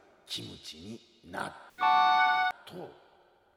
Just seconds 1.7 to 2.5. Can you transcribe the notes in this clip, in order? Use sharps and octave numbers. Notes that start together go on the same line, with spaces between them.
F#5 A5 C#6 D6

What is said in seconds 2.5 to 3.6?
豆。